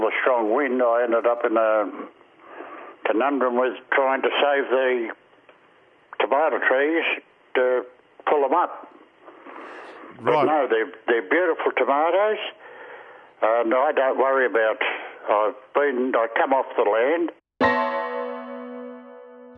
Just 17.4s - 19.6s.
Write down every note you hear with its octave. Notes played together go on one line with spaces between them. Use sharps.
B3 C#5 E5 A5 C6 A#6